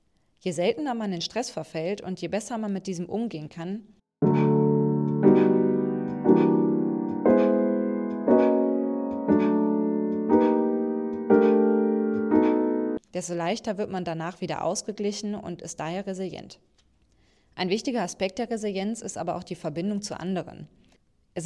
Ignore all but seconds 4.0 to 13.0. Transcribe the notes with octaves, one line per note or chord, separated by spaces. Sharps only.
D3 F#3 A3
G3 B3 D#4 F#4
E3 G3 A#3 D4 F#4
G#3 B3 E4 G#4 C5
A#3 C#4 F#4 B4 D#5
F#3 A3 D4
A#3 D#4 G4 B4
A3 D4 G4 A#4
B3 D#4 F#4 A4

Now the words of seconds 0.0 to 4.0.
Je seltener man in Stress verfällt und je besser man mit diesem umgehen kann,